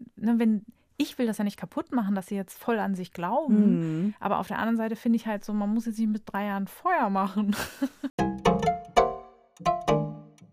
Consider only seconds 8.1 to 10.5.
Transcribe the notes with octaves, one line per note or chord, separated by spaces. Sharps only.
C2 G#5
C#2 F#2 F3 G#4 A4 C#6
A4 F5
A#3 G4 C5 C#5 E5 F#5
F4 E5
D#3 G#3 A3 D4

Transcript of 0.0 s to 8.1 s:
ne, wenn, ich will das ja nicht kaputt machen, dass sie jetzt voll an sich glauben. Mhm. Aber auf der anderen Seite finde ich halt so, man muss jetzt nicht mit drei Jahren Feuer machen.